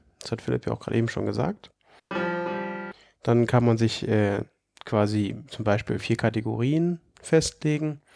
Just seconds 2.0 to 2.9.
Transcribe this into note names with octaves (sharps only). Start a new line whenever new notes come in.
G3
F3
G3